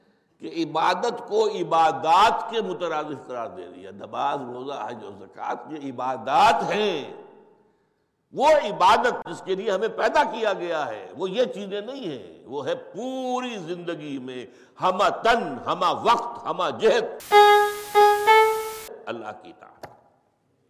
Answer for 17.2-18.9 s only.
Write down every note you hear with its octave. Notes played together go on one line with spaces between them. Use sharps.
G#4
G#4
A4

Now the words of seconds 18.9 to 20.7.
اللہ کی طاقت